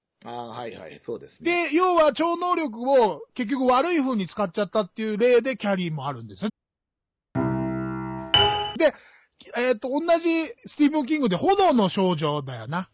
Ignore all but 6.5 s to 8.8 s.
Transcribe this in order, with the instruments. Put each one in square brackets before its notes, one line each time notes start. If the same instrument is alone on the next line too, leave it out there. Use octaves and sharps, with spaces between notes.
[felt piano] C2
[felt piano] G#4 G#5 [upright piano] F#7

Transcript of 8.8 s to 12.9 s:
で、えっ、と、同じスティーブン・キングで炎の少女だよな。